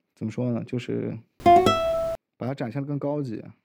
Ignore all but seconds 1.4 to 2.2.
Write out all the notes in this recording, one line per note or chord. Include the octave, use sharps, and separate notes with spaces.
F4
F#4
E5